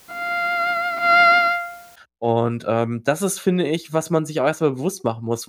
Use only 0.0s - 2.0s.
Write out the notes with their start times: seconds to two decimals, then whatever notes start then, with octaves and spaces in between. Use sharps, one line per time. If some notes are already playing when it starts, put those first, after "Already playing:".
0.15 F5
1.01 F5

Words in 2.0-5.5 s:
Und, ähm, das ist, finde ich, was man sich auch erst mal bewusst machen muss,